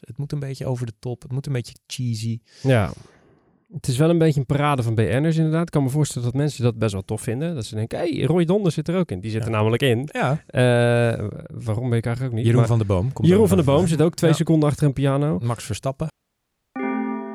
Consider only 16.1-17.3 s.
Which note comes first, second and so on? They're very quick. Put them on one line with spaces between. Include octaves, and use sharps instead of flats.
C4 G4 A3